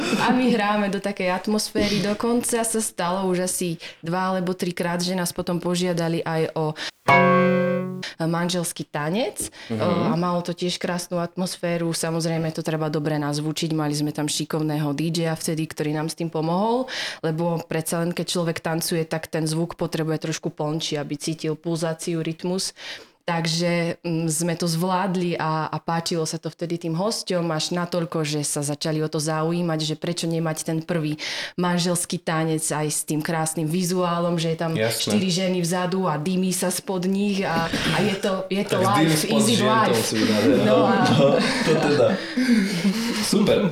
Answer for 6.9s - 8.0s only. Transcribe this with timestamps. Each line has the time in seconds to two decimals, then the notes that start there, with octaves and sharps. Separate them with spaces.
7.08 C#3 F#3 C5 C#5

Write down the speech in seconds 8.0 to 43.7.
manželský tanec. Mm-hmm. A malo to tiež krásnu atmosféru. Samozrejme to treba dobre nazvučiť. Mali sme tam šikovného DJ-a vtedy, ktorý nám s tým pomohol, lebo predsa len keď človek tancuje, tak ten zvuk potrebuje trošku plnčí, aby cítil pulzáciu, rytmus. Takže mm, sme to zvládli a, a páčilo sa to vtedy tým hosťom až natoľko, že sa začali o to zaujímať, že prečo nemať ten prvý manželský tanec aj s tým krásnym vizuálom, že je tam Jasne. štyri ženy vzadu a dýmí sa spod nich a, a je to, je to life, easy life. No, a... no, to teda. Super.